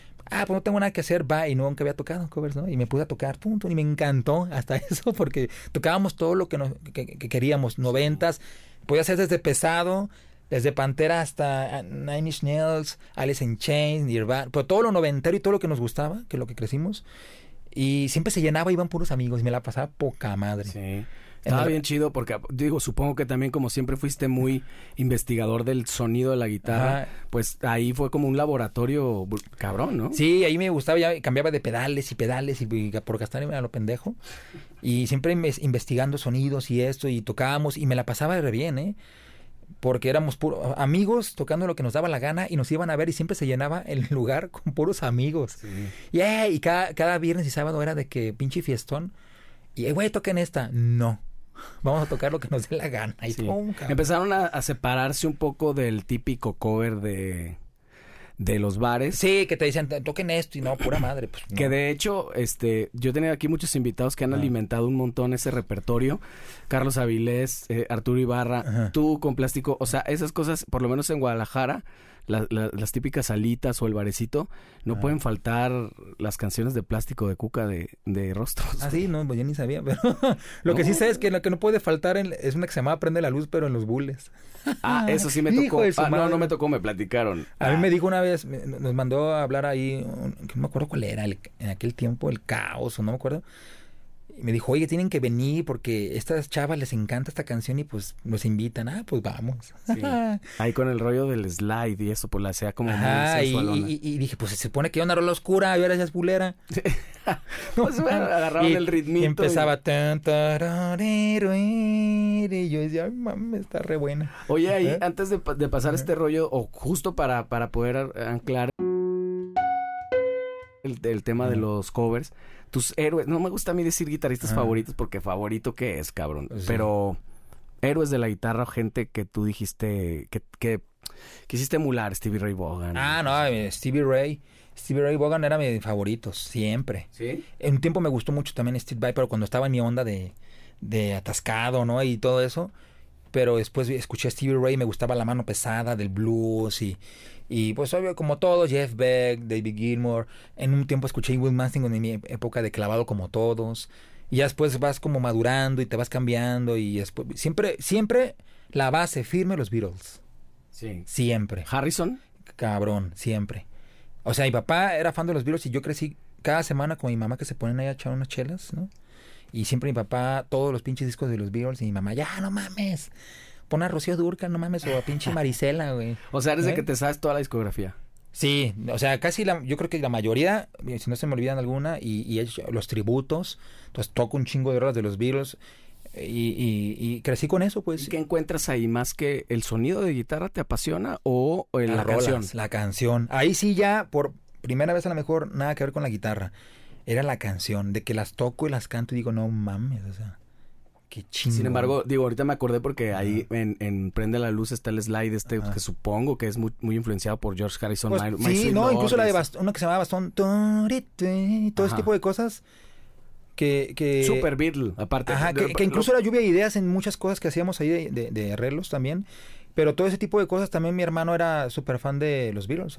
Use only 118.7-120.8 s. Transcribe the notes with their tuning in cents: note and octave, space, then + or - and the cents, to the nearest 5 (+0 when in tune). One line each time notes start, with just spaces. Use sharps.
F#3 -25
F#5 -15
B4 +45